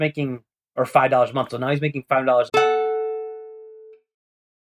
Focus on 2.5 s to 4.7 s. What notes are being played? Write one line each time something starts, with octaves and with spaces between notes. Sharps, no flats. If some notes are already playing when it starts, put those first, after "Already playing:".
A4 F#5